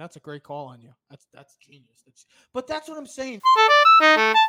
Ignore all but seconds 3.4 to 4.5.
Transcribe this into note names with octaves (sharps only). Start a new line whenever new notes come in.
C6
A4
D5
E6
D#4
A3
A5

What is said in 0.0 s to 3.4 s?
That's a great call on you. That's that's genius. That's, but that's what I'm saying.